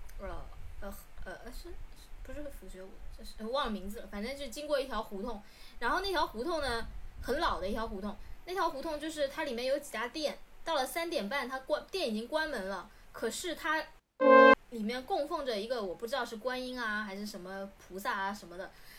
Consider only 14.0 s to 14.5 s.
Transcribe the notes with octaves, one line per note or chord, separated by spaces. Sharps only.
A#3 C#4 C5